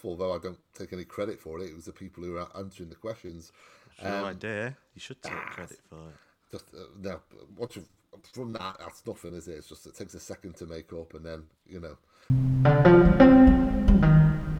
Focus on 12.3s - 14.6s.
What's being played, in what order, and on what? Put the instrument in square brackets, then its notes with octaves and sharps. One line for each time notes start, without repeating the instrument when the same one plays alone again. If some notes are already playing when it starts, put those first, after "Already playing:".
Already playing: [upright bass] C3
D3
F3
G#3
C4
G#3
G#3
D3
D#3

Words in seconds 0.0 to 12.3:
Although I don't take any credit for it, it was the people who were answering the questions. It's um, idea. You should take ah, credit for it. Just uh, now, what you, from that, that's nothing, is it? It's just it takes a second to make up, and then you know,